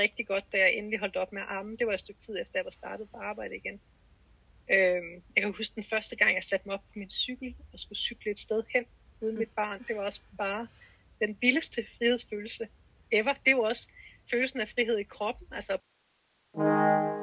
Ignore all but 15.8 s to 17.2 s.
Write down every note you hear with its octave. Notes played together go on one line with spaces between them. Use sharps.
D#3 G#3